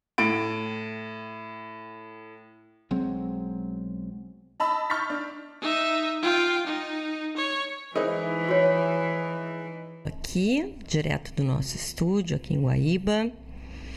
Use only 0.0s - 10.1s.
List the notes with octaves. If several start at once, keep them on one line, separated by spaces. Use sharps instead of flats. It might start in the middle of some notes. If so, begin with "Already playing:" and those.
A2 D7
B1 F#3 G#3 C4
D#5 A5 B5 E6
C#6 F6 G6 A6 B6
D4
D#4 E5
F4 G5
D#4
C#5
E3 G#3 D#4 E4 A#4 C5
F#4 C#5